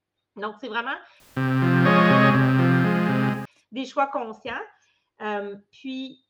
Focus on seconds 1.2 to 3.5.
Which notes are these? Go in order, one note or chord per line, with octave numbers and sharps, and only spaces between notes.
C3
F3
G#3 C#5 D#5
C3
C3
F3
G#3
C3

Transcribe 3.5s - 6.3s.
des choix conscients. Euh, puis.